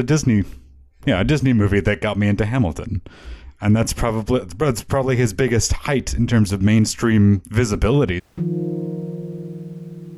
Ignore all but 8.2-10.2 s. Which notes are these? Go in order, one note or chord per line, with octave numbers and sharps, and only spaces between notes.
D#3 F3